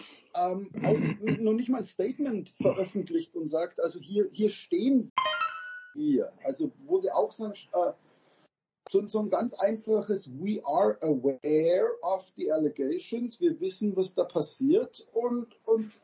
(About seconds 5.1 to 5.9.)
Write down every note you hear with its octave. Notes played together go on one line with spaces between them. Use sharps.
C6
D#5
F6
E6
F#6